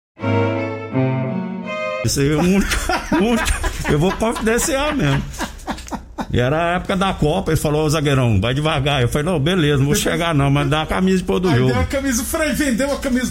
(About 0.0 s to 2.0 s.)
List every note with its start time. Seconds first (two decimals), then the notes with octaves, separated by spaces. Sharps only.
0.21 G#2 A#3 C4 E4 A#4 C#5
0.57 A4
0.89 A2 C3
1.27 F#3 A#3
1.65 C5 D#5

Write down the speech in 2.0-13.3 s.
isso aí é o único, Eu vou confidenciar mesmo. E era a época da Copa, ele falou, ô zagueirão, vai devagar. Eu falei, não, beleza, não vou chegar não, mas dá a camisa pôr do Aí jogo. deu a camisa, o Frei vendeu a camisa